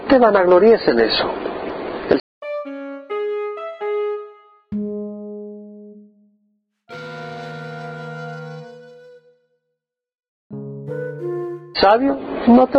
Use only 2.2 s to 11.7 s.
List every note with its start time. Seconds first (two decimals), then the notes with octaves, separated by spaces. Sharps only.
2.42 D5
2.65 C#4
3.10 G#4
3.56 E5
3.80 G#4
4.72 G#3
6.90 D#3 A#3 F#4 A#4 B4 F5
10.51 C#3 G#3
10.88 D3 A#4 B4
11.20 F4